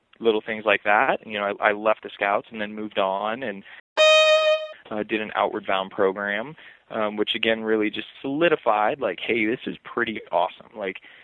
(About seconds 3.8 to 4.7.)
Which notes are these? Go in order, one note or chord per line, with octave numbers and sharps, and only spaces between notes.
D#5